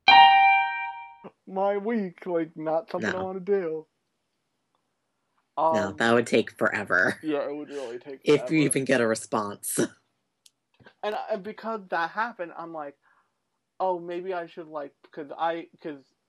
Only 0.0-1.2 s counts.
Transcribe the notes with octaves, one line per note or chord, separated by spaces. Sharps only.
G5 A#5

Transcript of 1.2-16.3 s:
my week. Like, not something I want to do. Um, no, that would take forever. yeah, it would really take. If you even get a response. and, and because that happened, I'm like, oh, maybe I should like because I because